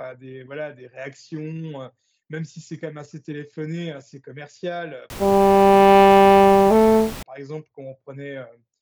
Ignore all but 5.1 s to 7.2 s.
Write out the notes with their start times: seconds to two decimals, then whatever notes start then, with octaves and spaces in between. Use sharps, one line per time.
5.22 G3
6.71 A3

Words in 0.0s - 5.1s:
des, voilà, des réactions, euh, même si c'est quand même assez téléphoné, assez commercial.